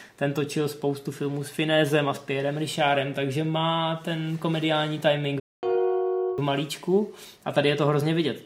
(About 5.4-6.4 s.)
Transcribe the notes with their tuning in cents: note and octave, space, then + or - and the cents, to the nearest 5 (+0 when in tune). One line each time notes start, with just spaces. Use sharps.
F#4 +0 A#4 +20 F5 +0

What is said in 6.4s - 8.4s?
v malíčku a tady je to hrozně vidět.